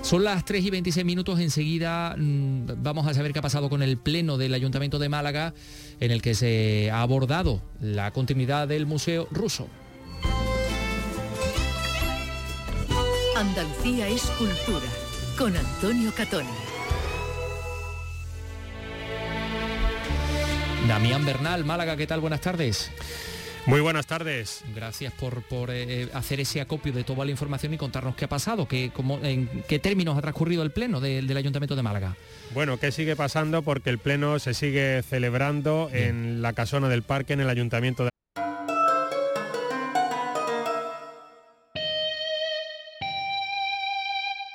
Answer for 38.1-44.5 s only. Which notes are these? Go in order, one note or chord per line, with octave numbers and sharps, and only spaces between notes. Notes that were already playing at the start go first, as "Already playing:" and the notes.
G2
E5
C5
C#5
G#3
B4
C4
F#5
B3
D#5
A#3
E5
D#5
G5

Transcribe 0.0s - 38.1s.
Son las 3 y 26 minutos, enseguida mm, vamos a saber qué ha pasado con el Pleno del Ayuntamiento de Málaga, en el que se ha abordado la continuidad del Museo Ruso. Andalucía es cultura con Antonio Catoni. Damián Bernal, Málaga, ¿qué tal? Buenas tardes. Muy buenas tardes. Gracias por, eh, hacer ese acopio de toda la información y contarnos qué ha pasado, qué, en qué términos ha transcurrido el Pleno del Ayuntamiento de Málaga. Bueno, ¿qué sigue pasando? Porque el Pleno se sigue celebrando en la casona del Parque, en el Ayuntamiento de